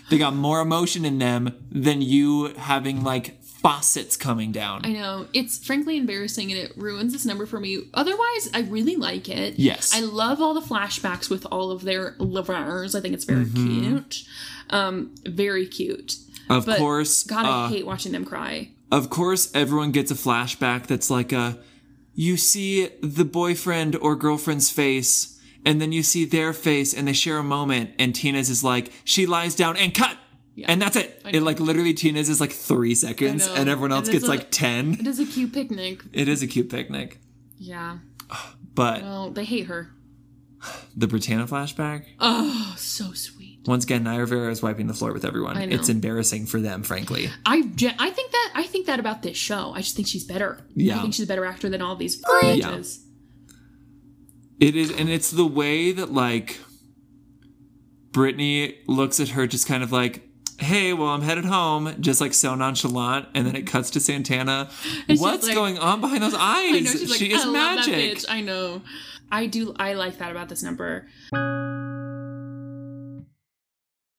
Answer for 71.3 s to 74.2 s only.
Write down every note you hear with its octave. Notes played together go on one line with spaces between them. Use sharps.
B2 C#4 C#5 D#6 F#6 G#6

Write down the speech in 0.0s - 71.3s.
They got more emotion in them than you having like faucets coming down. I know. It's frankly embarrassing and it ruins this number for me. Otherwise, I really like it. Yes. I love all the flashbacks with all of their lovers. I think it's very cute. Um, very cute. of But course, God, I uh, hate watching them cry. of course, everyone gets a flashback that's like a you see the boyfriend or girlfriend's face, and then you see their face, and they share a moment, and Tina's is like she lies down and cut. And that's it. It like literally Tina's is like three seconds, and everyone else And gets a- like ten. It is a cute picnic. It is a cute picnic, Yeah. but Well, they hate her. the Brittana flashback. Oh, so sweet. Once again, Naya Rivera is wiping the floor with everyone. I know. It's embarrassing for them, frankly. I, gen- I think that I think that about this show. I just think she's better. Yeah. I think she's a better actor than all these Yeah. It is, and it's the way that like Brittany looks at her, just kind of like, "Hey, well, I'm headed home," just like so nonchalant, and then it cuts to Santana. What's like- going on behind those eyes? I know she's like, she is I love that magic. bitch. I know. I do. I like that about this number.